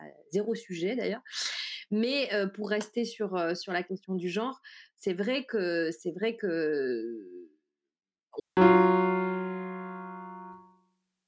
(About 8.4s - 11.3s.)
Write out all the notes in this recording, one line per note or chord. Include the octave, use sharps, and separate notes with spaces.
F#3 F4